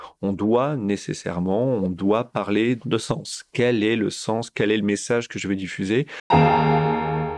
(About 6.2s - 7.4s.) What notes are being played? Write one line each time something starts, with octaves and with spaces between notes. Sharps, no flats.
D#2 G#4 F5 G5 A5 A#5